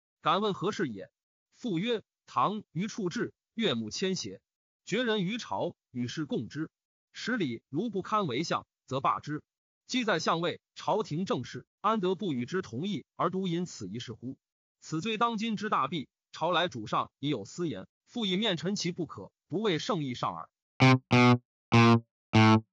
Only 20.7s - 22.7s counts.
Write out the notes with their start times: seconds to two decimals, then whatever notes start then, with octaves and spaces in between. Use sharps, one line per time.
20.82 C3
21.13 B2
21.74 A#2
22.35 A2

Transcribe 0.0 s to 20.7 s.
敢问何事也？”复曰：“唐于处置，岳母迁邪？绝人于朝，与世共之。使礼如不堪为相，则罢之。既在相位，朝廷政事，安得不与之同意而独因此一事乎？此罪当今之大弊。朝来主上已有私言，复以面陈其不可，不为圣意上耳。